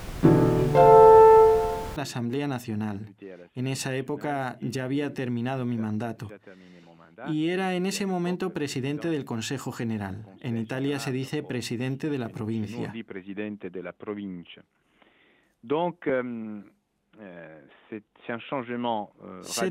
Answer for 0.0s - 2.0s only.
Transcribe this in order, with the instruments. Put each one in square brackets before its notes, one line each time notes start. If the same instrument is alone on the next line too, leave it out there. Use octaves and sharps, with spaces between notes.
[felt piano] B2 D3 E3
[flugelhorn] A4 [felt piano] C5 F5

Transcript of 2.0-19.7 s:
la Asamblea Nacional. En esa época ya había terminado mi mandato. Y era en ese momento presidente del Consejo General. En Italia se dice presidente de la provincia. Se